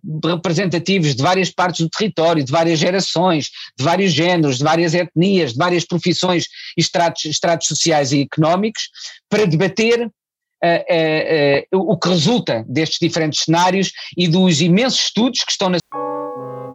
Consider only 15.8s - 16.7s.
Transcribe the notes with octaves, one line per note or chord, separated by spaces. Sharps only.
C#3 C#4 D4 B4 G#5 C#6
C3 G#3 C4